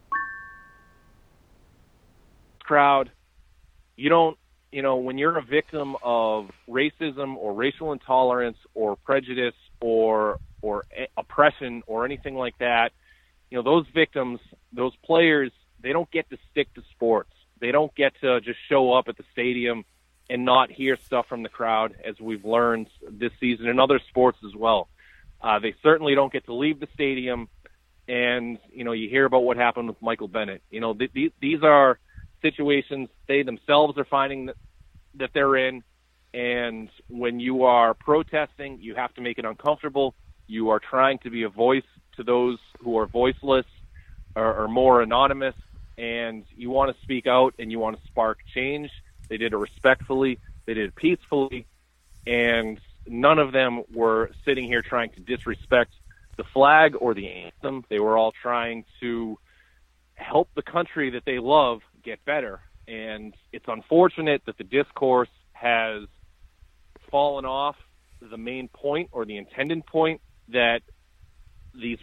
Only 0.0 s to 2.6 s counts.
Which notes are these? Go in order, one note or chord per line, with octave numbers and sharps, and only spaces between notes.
C#6 G6 A6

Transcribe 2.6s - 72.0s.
crowd, you don't you know when you're a victim of racism or racial intolerance or prejudice or or oppression or anything like that you know, those victims, those players, they don't get to stick to sports. They don't get to just show up at the stadium and not hear stuff from the crowd, as we've learned this season in other sports as well. Uh, they certainly don't get to leave the stadium, and you know you hear about what happened with Michael Bennett. You know th- th- these are situations they themselves are finding that, that they're in, and when you are protesting, you have to make it uncomfortable. You are trying to be a voice to those who are voiceless or, or more anonymous, and you want to speak out and you want to spark change. They did it respectfully. They did it peacefully, and none of them were sitting here trying to disrespect the flag or the anthem. They were all trying to help the country that they love get better. And it's unfortunate that the discourse has fallen off the main point or the intended point that these